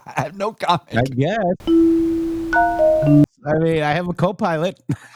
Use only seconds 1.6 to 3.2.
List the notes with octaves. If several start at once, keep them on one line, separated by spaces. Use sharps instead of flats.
E4
F5 A#5 F#6
D#5
D3 D4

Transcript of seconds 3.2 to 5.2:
I mean, I have a co-pilot.